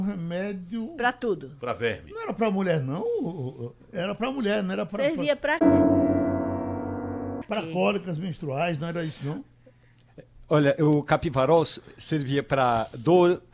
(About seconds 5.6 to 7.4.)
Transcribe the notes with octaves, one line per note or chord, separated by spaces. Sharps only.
G1 F#2 D3 E4